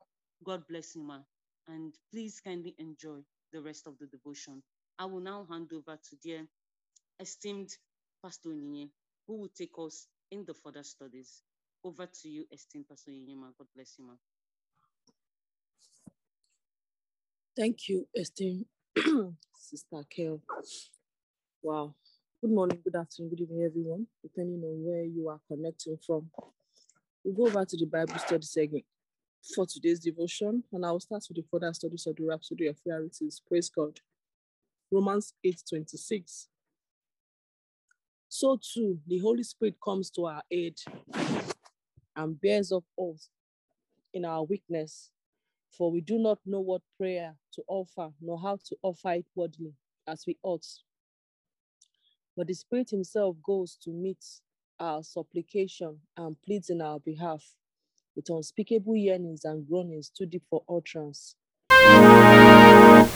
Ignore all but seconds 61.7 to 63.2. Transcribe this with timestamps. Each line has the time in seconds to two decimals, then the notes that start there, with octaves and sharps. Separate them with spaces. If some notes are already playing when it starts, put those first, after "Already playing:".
Already playing: C5
61.82 A#2 G#3 D#4
62.19 A#4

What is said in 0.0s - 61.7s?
God bless you, ma. And please kindly enjoy the rest of the devotion. I will now hand over to dear esteemed Pastor Onyinye, who will take us in the further studies. Over to you, esteemed Pastor Onyinye. Ma. God bless you, ma. Thank you, esteemed Sister Kel. Wow. Good morning, good afternoon, good evening, everyone, depending on where you are connecting from. We'll go over to the Bible study segment for today's devotion, and I'll start with the further studies of the Rhapsody of Realities. Praise God. Romans 8 26. So too, the Holy Spirit comes to our aid and bears up us in our weakness, for we do not know what prayer to offer, nor how to offer it worthily as we ought. But the Spirit Himself goes to meet our supplication and pleads in our behalf with unspeakable yearnings and groanings too deep for utterance.